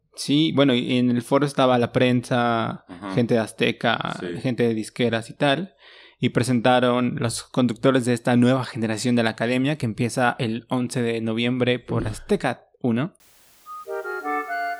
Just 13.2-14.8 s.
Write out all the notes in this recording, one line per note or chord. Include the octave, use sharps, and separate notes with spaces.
D#6
G4 A#4 D#5
F#4 G#4 F6
D4 A4 F#5 D6
F5 F#6